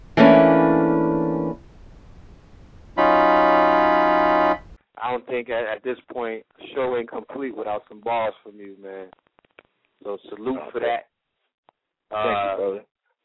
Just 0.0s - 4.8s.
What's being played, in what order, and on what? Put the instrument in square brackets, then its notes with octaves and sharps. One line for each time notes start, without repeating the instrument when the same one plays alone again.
[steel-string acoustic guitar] E3 A3 A#3 C#4 D4 B4
[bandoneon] F#3 C#4 D#4 F4 B5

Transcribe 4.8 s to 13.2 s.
I don't think at, at this point, show ain't complete without some bars from you, man. So salute for that. Thank you, Uh, brother.